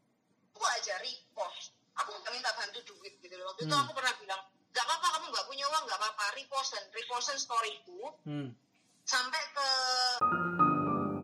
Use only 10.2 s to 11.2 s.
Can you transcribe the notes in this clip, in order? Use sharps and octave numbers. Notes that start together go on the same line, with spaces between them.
D#6
F3 F6
D3 D#6
G#3 D6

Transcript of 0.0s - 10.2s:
aku aja repost aku nggak minta bantu duit gitu waktu itu Hmm. aku pernah bilang nggak apa-apa kamu nggak punya uang nggak apa-apa repostan repostan storyku Hmm. sampai ke